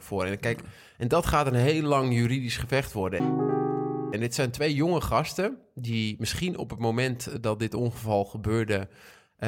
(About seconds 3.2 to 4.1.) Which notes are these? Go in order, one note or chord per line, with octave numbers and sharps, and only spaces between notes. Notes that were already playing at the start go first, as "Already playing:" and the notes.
Already playing: C3 D#3 F#4
G#4
G4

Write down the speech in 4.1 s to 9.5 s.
En dit zijn twee jonge gasten die misschien op het moment dat dit ongeval gebeurde,